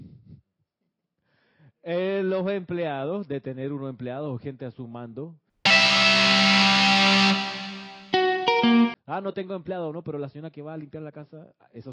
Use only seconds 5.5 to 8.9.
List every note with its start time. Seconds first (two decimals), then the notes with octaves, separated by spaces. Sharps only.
5.67 G3 E5
8.14 F#4
8.48 A#4
8.63 A#3